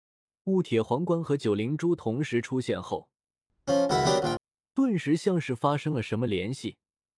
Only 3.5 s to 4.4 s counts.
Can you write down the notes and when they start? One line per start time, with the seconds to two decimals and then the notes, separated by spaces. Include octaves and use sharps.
3.68 F3 C#4
3.89 C#2 F#2 E4 F#4 E5
4.05 F#3 B3 D4 G4 A#4
4.22 A#1 F3 G5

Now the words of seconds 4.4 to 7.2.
顿时像是发生了什么联系，